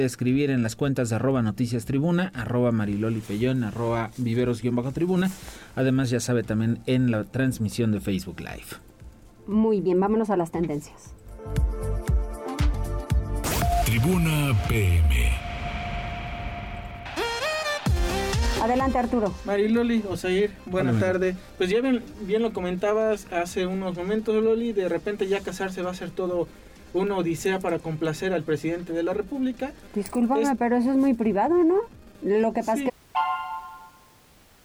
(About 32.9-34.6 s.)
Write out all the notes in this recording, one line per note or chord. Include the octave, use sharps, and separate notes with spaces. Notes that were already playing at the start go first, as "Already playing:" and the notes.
F#5 A5 C6 F6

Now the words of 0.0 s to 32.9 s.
escribir en las cuentas de arroba noticias tribuna, arroba mariloli pellón, arroba viveros-tribuna. Además ya sabe también en la transmisión de Facebook Live. Muy bien, vámonos a las tendencias. Tribuna PM. Adelante, Arturo. Mariloli, Osair, buena tarde. Pues ya bien, bien lo comentabas hace unos momentos, Loli, de repente ya casarse va a ser todo una odisea para complacer al presidente de la República. Discúlpame, pero eso es muy privado, ¿no? Lo que pasa es que